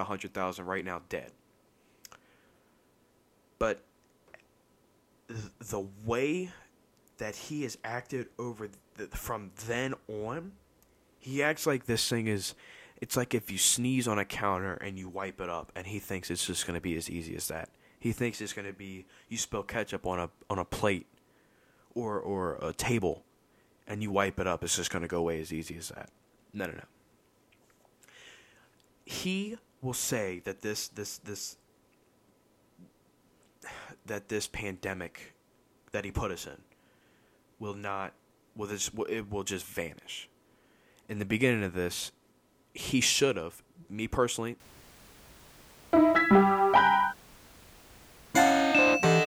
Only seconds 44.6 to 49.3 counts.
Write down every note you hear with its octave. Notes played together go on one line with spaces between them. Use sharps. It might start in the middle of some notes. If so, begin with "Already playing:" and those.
D#4 E4
E6 G#6 B6
G3 G4
G5 G#5 A#5 B5 F#6 G6
C#4 E4 D#5 F5 F#5 A5
D4 C5 E7
D3 E3 G4 A#4 D#5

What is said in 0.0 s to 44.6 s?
100,000 right now dead. But the way that he has acted over from then on, he acts like this thing is. It's like if you sneeze on a counter and you wipe it up, and he thinks it's just going to be as easy as that. He thinks it's going to be you spill ketchup on a on a plate or or a table and you wipe it up. It's just going to go away as easy as that. No, no, no. He will say that this this this that this pandemic that he put us in will not will this it will just vanish. In the beginning of this, he should have me personally